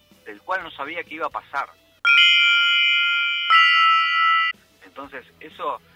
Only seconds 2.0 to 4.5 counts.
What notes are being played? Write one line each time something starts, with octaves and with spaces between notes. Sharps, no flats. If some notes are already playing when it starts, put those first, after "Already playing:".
F6 D7 D#7
C7 F#7 G7
E6 B6 F7